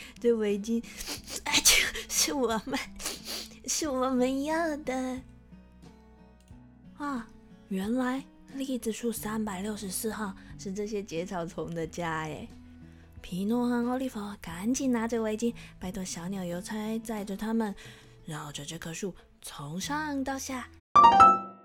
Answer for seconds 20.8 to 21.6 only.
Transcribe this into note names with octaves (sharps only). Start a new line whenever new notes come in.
D6
A#5
G5
E6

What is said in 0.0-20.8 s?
这围巾，阿啾，是我们，是我们要的。”啊，原来栗子树三百六十四号是这些结草虫的家耶。皮诺和奥利弗赶紧拿着围巾，拜托小鸟邮差载着他们，绕着这棵树从上到下。